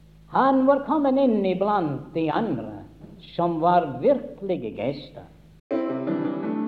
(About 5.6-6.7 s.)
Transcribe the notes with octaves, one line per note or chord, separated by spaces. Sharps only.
C4 E4
C3
E3 G3 D4
E3
A3 D4